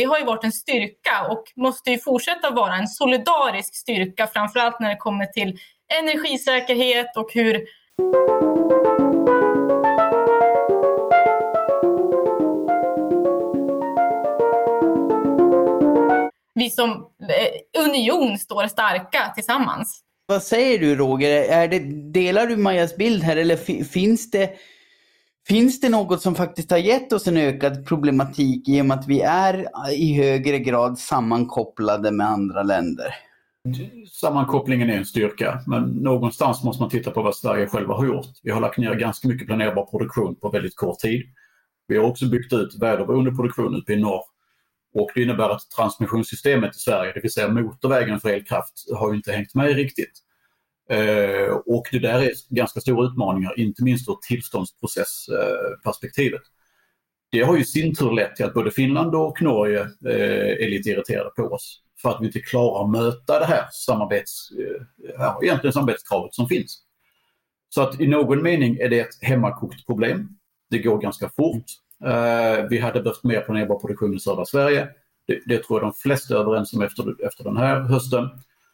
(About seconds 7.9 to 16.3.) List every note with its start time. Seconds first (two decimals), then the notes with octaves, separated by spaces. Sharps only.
7.99 F#4
8.13 C5
8.28 A4
8.41 D#4
8.56 E4
8.70 C5
8.85 A4
8.99 C#4
9.12 E4
9.27 B4
9.41 G#4
9.55 C#4
9.69 C#5
9.84 A5
9.98 E5
10.12 A#4
10.27 A#4
10.41 F5
10.55 C#5
10.69 G4
10.83 C#5
10.97 A4
11.11 F5
11.26 A4
11.40 A4
11.54 E5
11.69 C#5
11.83 F4
11.97 F#4
12.12 C5
12.26 A4
12.40 D#4
12.54 G4
12.68 F5
12.83 C5
12.97 D#4
13.11 F4
13.25 C#5
13.40 A4
13.54 C#4
13.68 C#5
13.81 A#5
13.97 F5
14.11 A4
14.24 D5
14.40 A#4
14.53 F5
14.67 A#4
14.82 E4
14.96 C#4
15.10 A4
15.25 C#4
15.38 F4
15.52 C5
15.67 A4
15.81 D4
15.95 A#4
16.09 F#5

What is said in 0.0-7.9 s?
har ju varit en styrka och måste ju fortsätta vara en solidarisk styrka, framförallt när det kommer till energisäkerhet och hur